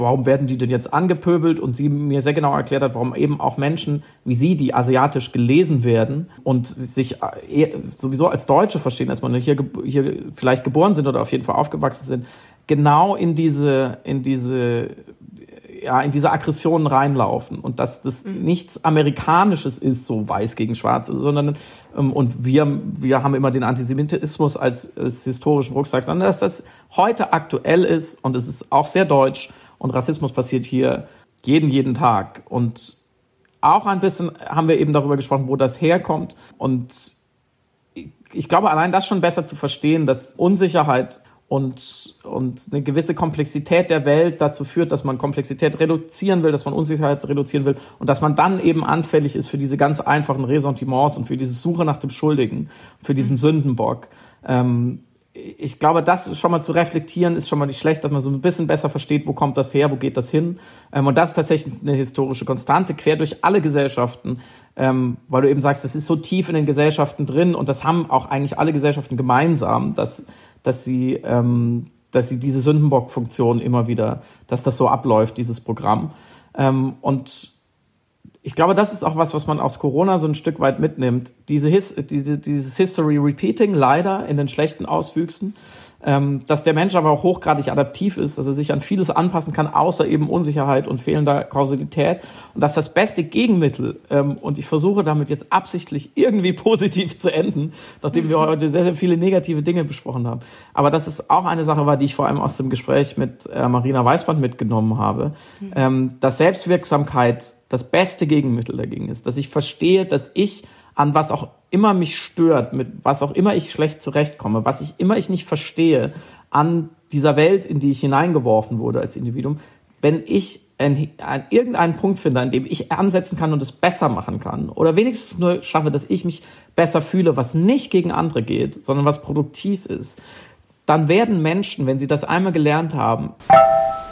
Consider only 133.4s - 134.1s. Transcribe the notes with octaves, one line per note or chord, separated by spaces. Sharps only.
E5 G5 E6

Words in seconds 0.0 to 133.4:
warum werden die denn jetzt angepöbelt? Und sie mir sehr genau erklärt hat, warum eben auch Menschen wie sie, die asiatisch gelesen werden und sich äh, sowieso als Deutsche verstehen, dass man hier, hier vielleicht geboren sind oder auf jeden Fall aufgewachsen sind, genau in diese, in diese ja, in diese Aggressionen reinlaufen und dass das mhm. nichts Amerikanisches ist, so weiß gegen schwarz, sondern ähm, und wir, wir haben immer den Antisemitismus als, als historischen Rucksack, sondern dass das heute aktuell ist und es ist auch sehr deutsch und Rassismus passiert hier jeden, jeden Tag und auch ein bisschen haben wir eben darüber gesprochen, wo das herkommt und ich glaube, allein das schon besser zu verstehen, dass Unsicherheit und, und eine gewisse Komplexität der Welt dazu führt, dass man Komplexität reduzieren will, dass man Unsicherheit reduzieren will und dass man dann eben anfällig ist für diese ganz einfachen Ressentiments und für diese Suche nach dem Schuldigen, für diesen Sündenbock. Ähm, ich glaube, das schon mal zu reflektieren, ist schon mal nicht schlecht, dass man so ein bisschen besser versteht, wo kommt das her, wo geht das hin. Ähm, und das ist tatsächlich eine historische Konstante, quer durch alle Gesellschaften, ähm, weil du eben sagst, das ist so tief in den Gesellschaften drin und das haben auch eigentlich alle Gesellschaften gemeinsam, dass dass sie, ähm, dass sie diese Sündenbock-Funktion immer wieder, dass das so abläuft, dieses Programm. Ähm, und ich glaube, das ist auch was, was man aus Corona so ein Stück weit mitnimmt. Diese His diese, dieses History Repeating leider in den schlechten Auswüchsen dass der Mensch aber auch hochgradig adaptiv ist, dass er sich an vieles anpassen kann, außer eben Unsicherheit und fehlender Kausalität. Und dass das beste Gegenmittel, ähm, und ich versuche damit jetzt absichtlich irgendwie positiv zu enden, nachdem wir heute sehr, sehr viele negative Dinge besprochen haben. Aber das ist auch eine Sache war, die ich vor allem aus dem Gespräch mit äh, Marina Weißband mitgenommen habe, mhm. ähm, dass Selbstwirksamkeit das beste Gegenmittel dagegen ist, dass ich verstehe, dass ich an was auch immer mich stört, mit was auch immer ich schlecht zurechtkomme, was ich immer ich nicht verstehe an dieser Welt, in die ich hineingeworfen wurde als Individuum, wenn ich an, an irgendeinen Punkt finde, an dem ich ansetzen kann und es besser machen kann oder wenigstens nur schaffe, dass ich mich besser fühle, was nicht gegen andere geht, sondern was produktiv ist, dann werden Menschen, wenn sie das einmal gelernt haben,